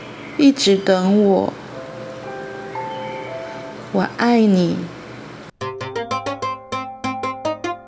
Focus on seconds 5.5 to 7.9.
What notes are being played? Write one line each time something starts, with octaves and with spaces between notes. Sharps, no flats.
C3
C3
A#3
C4
C#4
C4
C4
C4
C4
D#4
F4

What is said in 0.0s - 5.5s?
一直等我，我爱你。